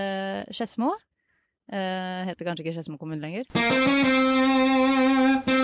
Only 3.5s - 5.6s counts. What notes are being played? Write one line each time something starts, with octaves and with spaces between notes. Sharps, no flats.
A#3
C4
C#4
C4
C4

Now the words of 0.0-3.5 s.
Skedsmo. Eh, heter kanskje ikke Skedsmo kommune lenger.